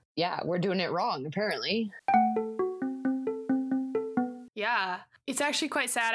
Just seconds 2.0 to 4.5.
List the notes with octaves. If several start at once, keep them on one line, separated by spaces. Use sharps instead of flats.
G5
A3 F#5
A4
F#4
C4
C4
A4
C4
C4
A4
B3